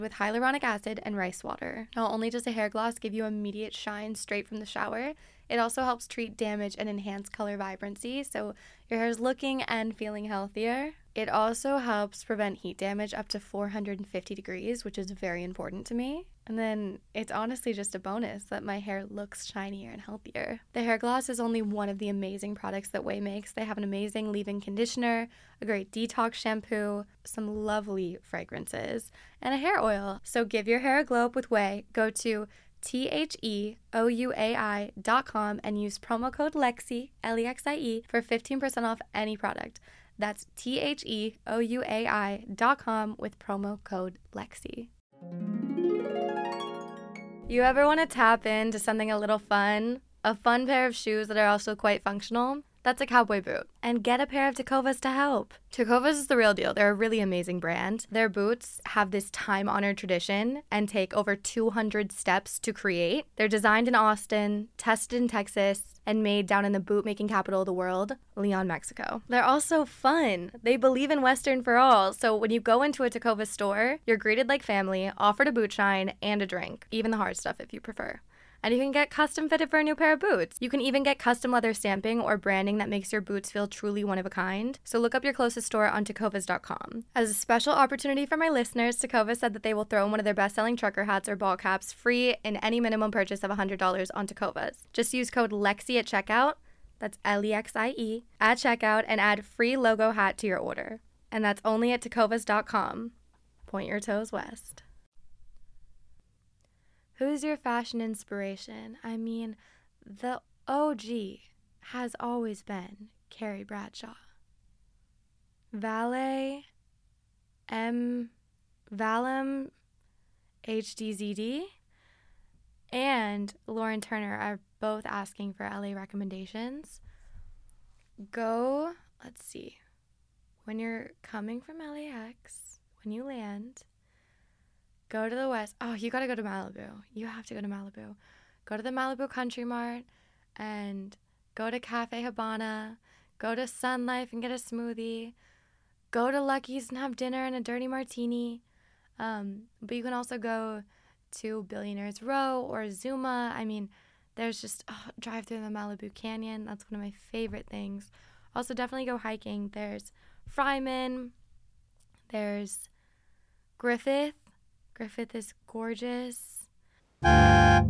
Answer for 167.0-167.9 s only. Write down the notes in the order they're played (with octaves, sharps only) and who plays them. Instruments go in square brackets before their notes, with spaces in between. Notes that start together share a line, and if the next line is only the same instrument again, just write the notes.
[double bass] D2 G2 [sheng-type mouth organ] F4 G5 G#5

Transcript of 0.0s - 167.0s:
with hyaluronic acid and rice water. Not only does a hair gloss give you immediate shine straight from the shower, it also helps treat damage and enhance color vibrancy so your hair is looking and feeling healthier. It also helps prevent heat damage up to 450 degrees, which is very important to me. And then it's honestly just a bonus that my hair looks shinier and healthier. The hair gloss is only one of the amazing products that Ouai makes. They have an amazing leave in conditioner, a great detox shampoo, some lovely fragrances, and a hair oil. So give your hair a glow up with Ouai. Go to T H E O U A I dot com and use promo code LEXIE, L E X I E, for 15% off any product. That's T H E O U A I dot com with promo code Lexie. You ever want to tap into something a little fun? A fun pair of shoes that are also quite functional? That's a cowboy boot. And get a pair of Tecovas to help. Tecovas is the real deal. They're a really amazing brand. Their boots have this time honored tradition and take over 200 steps to create. They're designed in Austin, tested in Texas, and made down in the boot making capital of the world, Leon, Mexico. They're also fun. They believe in Western for all. So when you go into a Tecovas store, you're greeted like family, offered a boot shine, and a drink, even the hard stuff if you prefer and you can get custom fitted for a new pair of boots. You can even get custom leather stamping or branding that makes your boots feel truly one of a kind. So look up your closest store on tecovas.com. As a special opportunity for my listeners, Tecovas said that they will throw in one of their best-selling trucker hats or ball caps free in any minimum purchase of $100 on Tecovas. Just use code LEXIE at checkout. That's L E X I E at checkout and add free logo hat to your order. And that's only at tecovas.com. Point your toes west. Who's your fashion inspiration? I mean, the OG has always been Carrie Bradshaw. Valet, M, Valum HDZD and Lauren Turner are both asking for LA recommendations. Go, let's see, when you're coming from LAX, when you land, go to the west. Oh, you gotta go to Malibu. You have to go to Malibu. Go to the Malibu Country Mart and go to Cafe Habana. Go to Sun Life and get a smoothie. Go to Lucky's and have dinner and a dirty martini. Um, but you can also go to Billionaires Row or Zuma. I mean, there's just oh, drive through the Malibu Canyon. That's one of my favorite things. Also, definitely go hiking. There's Fryman. There's Griffith. Griffith is gorgeous.